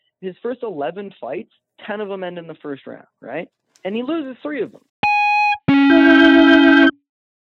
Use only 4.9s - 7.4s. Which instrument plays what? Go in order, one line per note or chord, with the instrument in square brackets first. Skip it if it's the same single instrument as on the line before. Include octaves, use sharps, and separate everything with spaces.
[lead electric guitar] G#5
C#4
[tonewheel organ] E4 G6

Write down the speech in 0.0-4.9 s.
his first 11 fights, 10 of them end in the first round, right? And he loses three of them.